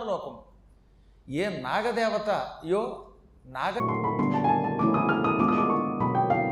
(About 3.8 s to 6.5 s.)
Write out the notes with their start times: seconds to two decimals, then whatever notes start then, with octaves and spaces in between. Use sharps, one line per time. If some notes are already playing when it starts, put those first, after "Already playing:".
Already playing: A#2 F#3 A3 C#6
3.88 C6
4.04 B5
4.19 D3 G3 B3 D4 C6
4.34 A5
4.44 G#5
4.49 A5
4.64 A5
4.79 F3 A3 C#4 E4 D6
4.94 D#6
5.09 F6
5.24 D#6
5.39 G#3 B3 D4 F4 D6
5.48 D#6
5.58 D6
5.70 C#6
6.00 B2 F#3 B3 B5
6.15 G5
6.30 F5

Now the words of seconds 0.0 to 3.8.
లోకం. ఏ నాగదేవతయో నాగ